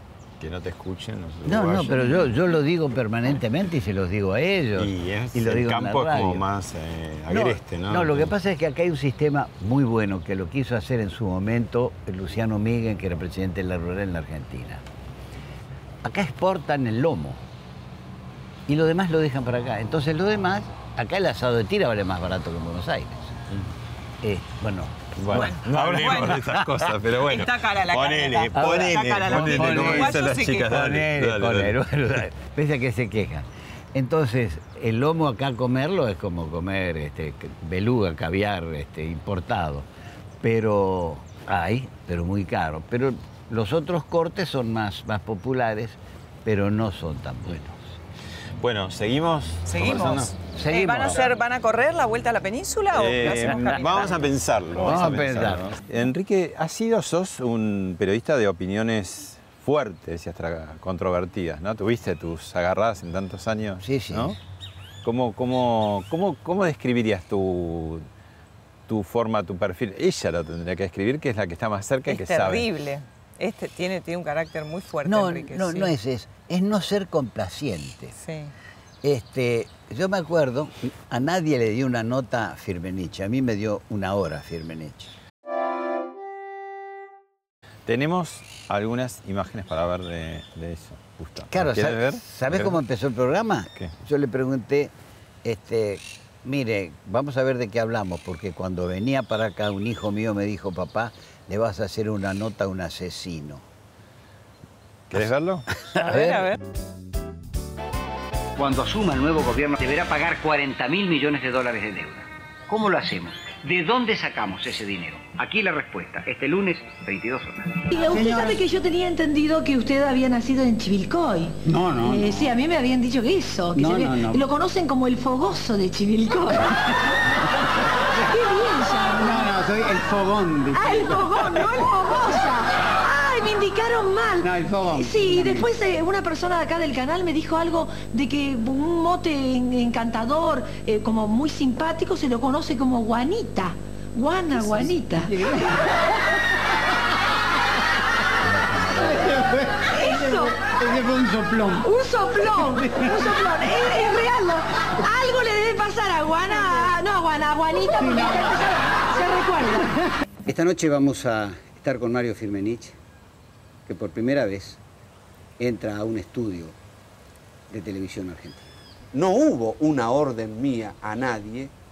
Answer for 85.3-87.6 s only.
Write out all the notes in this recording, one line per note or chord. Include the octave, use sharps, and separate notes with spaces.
C4 E4 F4 D5
G4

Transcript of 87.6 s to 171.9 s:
Tenemos algunas imágenes para ver de, de eso. Gustavo. Claro, ¿Quieres sa- ver? ¿sabes cómo empezó el programa? ¿Qué? Yo le pregunté, este, mire, vamos a ver de qué hablamos, porque cuando venía para acá un hijo mío me dijo, papá, le vas a hacer una nota a un asesino. ¿Querés verlo? A ver, a ver. Cuando asuma el nuevo gobierno deberá pagar 40 mil millones de dólares de deuda. ¿Cómo lo hacemos? ¿De dónde sacamos ese dinero? Aquí la respuesta, este lunes, 22 horas. Diga, usted sabe que yo tenía entendido que usted había nacido en Chivilcoy. No, no, Eh, no. Sí, a mí me habían dicho que eso. Que No, había- no, no. Lo conocen como el fogoso de Chivilcoy. Qué bien ya. No, no, soy el fogón. de- Ah, el fogón, no el fogosa. Indicaron mal. No, el fogón. Sí, después eh, una persona de acá del canal me dijo algo de que un mote en- encantador, eh, como muy simpático, se lo conoce como guanita. Guana, guanita. Eso. Ese fue un soplón. Un soplón, un soplón. Es, es real. ¿no? Algo le debe pasar a Guana, no a Guana, a Guanita, porque se, se recuerda. Esta noche vamos a estar con Mario Firmenich, que por primera vez entra a un estudio de televisión argentina. No hubo una orden mía a nadie,